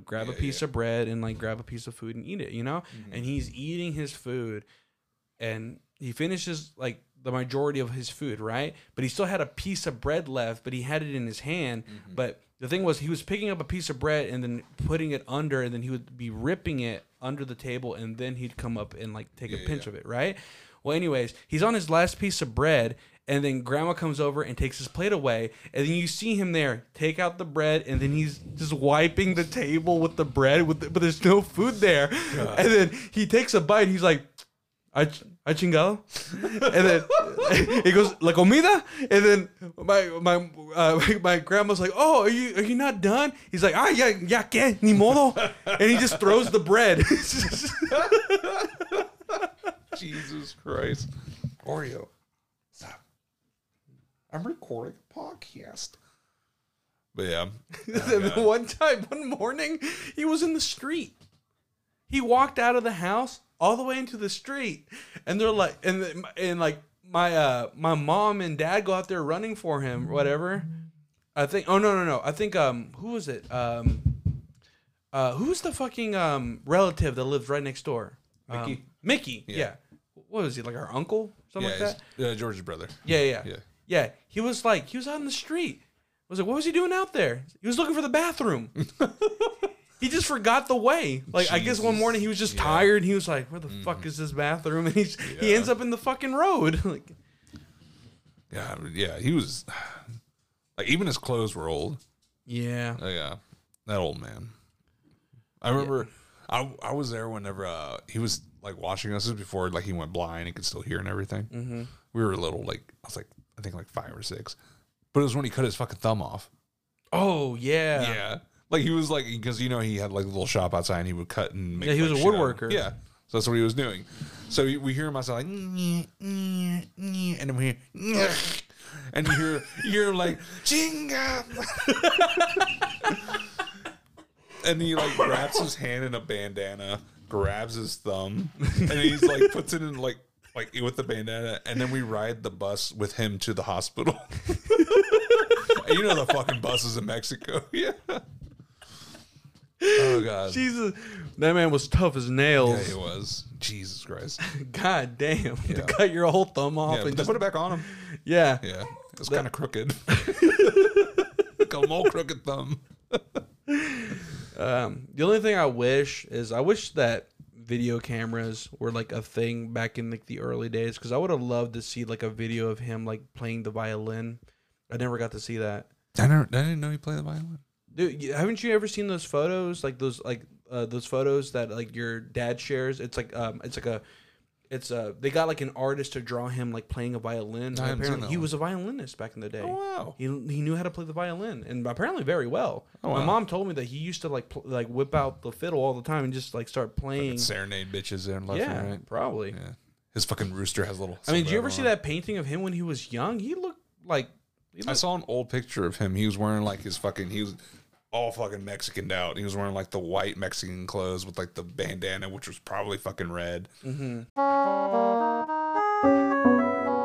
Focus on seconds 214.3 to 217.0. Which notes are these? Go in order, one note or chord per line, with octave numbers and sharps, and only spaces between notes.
C#4
G3
A#3
D#4
D#4
G#4
C#4 G4
C#5
B3
E5
C#4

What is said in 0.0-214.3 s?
grab a piece yeah. of bread and like grab a piece of food and eat it you know mm-hmm. and he's eating his food and he finishes like the majority of his food, right? But he still had a piece of bread left, but he had it in his hand. Mm-hmm. But the thing was, he was picking up a piece of bread and then putting it under, and then he would be ripping it under the table, and then he'd come up and like take a pinch yeah. of it, right? Well, anyways, he's on his last piece of bread, and then grandma comes over and takes his plate away, and then you see him there take out the bread, and then he's just wiping the table with the bread, with the, but there's no food there, and then he takes a bite, he's like. I, ch- I chingado, and then he goes la comida, and then my my uh, my grandma's like, oh, are you are you not done? He's like, ah, ya ya que ni modo, and he just throws the bread. Jesus Christ. Oreo. Stop. I'm recording a podcast. But yeah. Then one time, one morning, he was in the street. He walked out of the house all the way into the street, and they're like, and and like my uh my mom and dad go out there running for him, whatever. I think. Oh no no no! I think um who was it um uh who's the fucking um relative that lives right next door? Mickey? Um, Mickey. Yeah. Yeah. What was he like our uncle? Something Yeah, like that. uh, George's brother. Yeah, yeah, Yeah. yeah, He was like, he was out in the street. I was like, what was he doing out there? He was looking for the bathroom. he just forgot the way. Like I guess one morning he was just Yeah. tired and he was like, where the fuck is this bathroom? And he's he Yeah. ends up in the fucking road. like Yeah, yeah, he was like even his clothes were old. yeah. Oh yeah, that old man. I remember I I was there whenever uh, he was like watching us this before like he went blind and could still hear and everything. Mm-hmm. We were a little, like I was like I think like five or six, but it was when he cut his fucking thumb off. Oh yeah. Yeah, like he was like because you know he had like a little shop outside and he would cut and make Yeah, he was a shit out of- woodworker. Yeah, so that's what he was doing. So we- we hear him outside like, and then we hear, and you hear you hear him like jinga, and he like wraps his hand in a bandana, grabs his thumb, and he's like puts it in like like with the bandana, and then we ride the bus with him to the hospital. you know the fucking buses in Mexico, yeah. Oh god. Jesus, that man was tough as nails. Yeah, it was. Jesus Christ. God damn, to cut your whole thumb off Yeah, and just put it back on him. yeah. Yeah, it's kind of crooked. like a mole crooked thumb. Um, the only thing I wish is I wish that video cameras were like a thing back in like the early days because I would have loved to see like a video of him like playing the violin. I never got to see that. I never. I didn't know he played the violin. Dude, haven't you ever seen those photos? Like those, like uh, those photos that like your dad shares. It's like, um, it's like a, it's uh They got like an artist to draw him like playing a violin. I haven't seen apparently, that he one. was a violinist back in the day. Oh, wow. He he knew how to play the violin, and apparently very well. Oh, My wow. mom told me that he used to like pl- like whip out the fiddle all the time and just like start playing. Serenade bitches there and left yeah, and right. probably. Yeah. His fucking rooster has a little. I mean, did you ever see that painting of him when he was young? He looked like. He I looked, saw an old picture of him. He was wearing like his fucking. He was all fucking Mexicaned out. He was wearing like the white Mexican clothes with like the bandana, which was probably fucking red, mm-hmm.